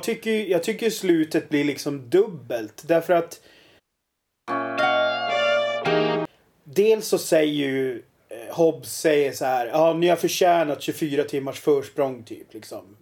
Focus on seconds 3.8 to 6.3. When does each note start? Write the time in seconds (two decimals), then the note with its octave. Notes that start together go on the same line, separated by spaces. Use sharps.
4.48 A#2 C#4 E5
4.79 D#5 F5 F#5
5.30 D5
5.85 E3 A#3 D#4 G4 G#4